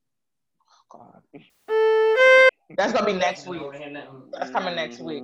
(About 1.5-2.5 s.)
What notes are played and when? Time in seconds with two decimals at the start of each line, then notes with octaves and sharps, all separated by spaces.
1.70 A4
2.18 C5